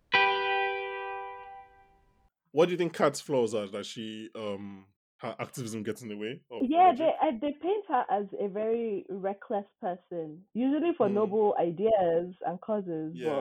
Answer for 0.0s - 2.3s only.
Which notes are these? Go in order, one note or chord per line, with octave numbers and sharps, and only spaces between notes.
G4 B4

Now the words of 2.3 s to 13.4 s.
What do you think Kat's flaws are? That she um her activism gets in the way? Yeah, they uh, they paint her as a very reckless person, usually for Mm. noble ideas and causes, Yeah.